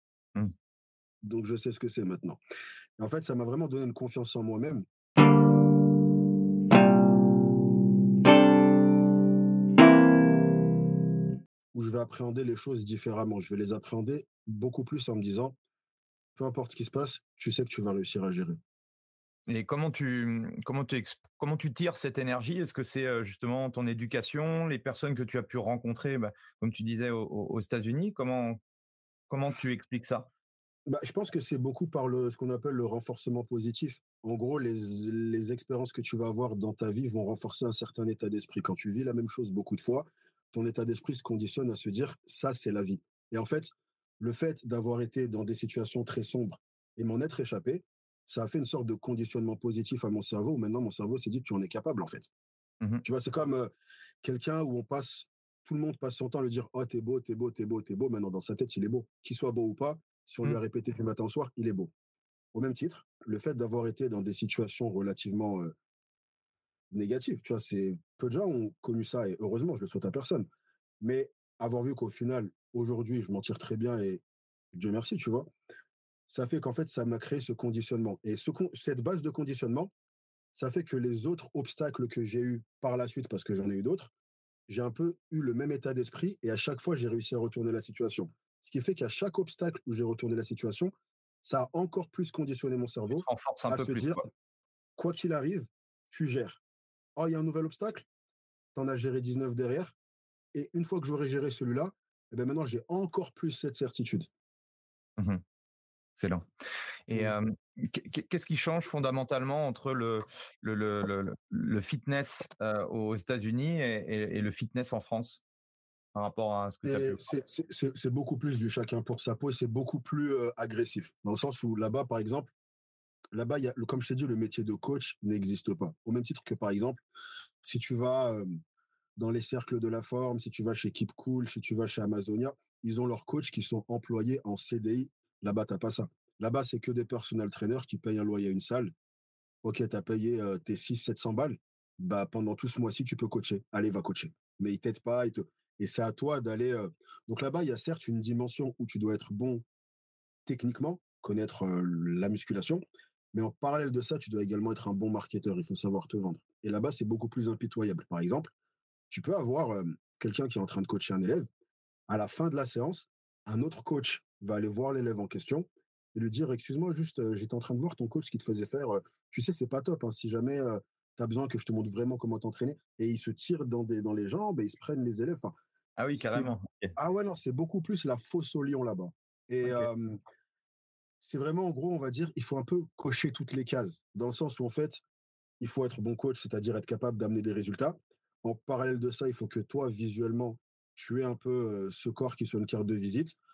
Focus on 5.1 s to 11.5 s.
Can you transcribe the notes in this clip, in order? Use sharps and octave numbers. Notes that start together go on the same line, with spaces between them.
D2 D3 G3 A#3
C2 A#2 G3
C3 G3 D4 A4
C2 C3 E3 A#3 E4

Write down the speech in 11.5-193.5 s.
où je vais appréhender les choses différemment. Je vais les appréhender beaucoup plus en me disant, peu importe ce qui se passe, tu sais que tu vas réussir à gérer. Et comment tu, comment tu, comment tu tires cette énergie? Est-ce que c'est euh, justement ton éducation, les personnes que tu as pu rencontrer, bah, comme tu disais, aux, États-Unis? Comment, comment tu expliques ça? Bah, Je pense que c'est beaucoup par le, ce qu'on appelle le renforcement positif. En gros, les, les expériences que tu vas avoir dans ta vie vont renforcer un certain état d'esprit. Quand tu vis la même chose beaucoup de fois, ton état d'esprit se conditionne à se dire ça, c'est la vie. Et en fait, le fait d'avoir été dans des situations très sombres et m'en être échappé, ça a fait une sorte de conditionnement positif à mon cerveau où maintenant mon cerveau s'est dit tu en es capable en fait. Mmh tu vois, c'est comme euh, quelqu'un où on passe, tout le monde passe son temps à lui dire oh t'es beau, t'es beau, t'es beau, t'es beau. Maintenant dans sa tête il est beau, qu'il soit beau ou pas. Si on lui a mmh. répété du matin au soir, il est beau. Au même titre, le fait d'avoir été dans des situations relativement euh, négatives, tu vois, c'est peu de gens ont connu ça et heureusement je le souhaite à personne. Mais avoir vu qu'au final aujourd'hui je m'en tire très bien et Dieu merci, tu vois ça fait qu'en fait, ça m'a créé ce conditionnement. Et ce, cette base de conditionnement, ça fait que les autres obstacles que j'ai eus par la suite, parce que j'en ai eu d'autres, j'ai un peu eu le même état d'esprit et à chaque fois, j'ai réussi à retourner la situation. Ce qui fait qu'à chaque obstacle où j'ai retourné la situation, ça a encore plus conditionné mon cerveau un à peu se plus, dire, quoi qu'il arrive, tu gères. Oh, il y a un nouvel obstacle, tu en as géré 19 derrière. Et une fois que j'aurai géré celui-là, eh ben maintenant, j'ai encore plus cette certitude. Mmh Excellent. Et qu'est-ce qui change fondamentalement entre le, le, le, fitness aux États-Unis et, le fitness en France? Par rapport à ce que tu C'est beaucoup plus du chacun pour sa peau et c'est beaucoup plus agressif. Dans le sens où là-bas, par exemple, là-bas, comme je t'ai dit, le métier de coach n'existe pas. Au même titre que, par exemple, si tu vas dans les cercles de la forme, si tu vas chez Keep Cool, si tu vas chez Amazonia, ils ont leurs coachs qui sont employés en CDI Là-bas, tu n'as pas ça. Là-bas, c'est que des personnels trainers qui payent un loyer à une salle. Ok, tu as payé euh, tes 600-700 balles. Bah, pendant tout ce mois-ci, tu peux coacher. Allez, va coacher. Mais ils ne t'aident pas. Et c'est à toi d'aller. Donc là-bas, il y a certes une dimension où tu dois être bon techniquement, connaître la musculation. Mais en parallèle de ça, tu dois également être un bon marketeur. Il faut savoir te vendre. Et là-bas, c'est beaucoup plus impitoyable. Par exemple, tu peux avoir quelqu'un qui est en train de coacher un élève. À la fin de la séance, un autre coach va aller voir l'élève en question et lui dire Excuse-moi, juste, j'étais en train de voir ton coach ce qu'il te faisait faire. tu sais, c'est pas top. Hein. Si jamais tu as besoin que je te montre vraiment comment t'entraîner. Et ils se tirent dans, des, dans les jambes et ils se prennent les élèves. Ah oui, carrément. Ah ouais, non, c'est beaucoup plus la fosse au lion là-bas. Et c'est vraiment, en gros, on va dire, il faut un peu cocher toutes les cases. Dans le sens où, en fait, il faut être bon coach, c'est-à-dire être capable d'amener des résultats. En parallèle de ça, il faut que toi, visuellement, tu aies un peu ce corps qui soit une carte de visite.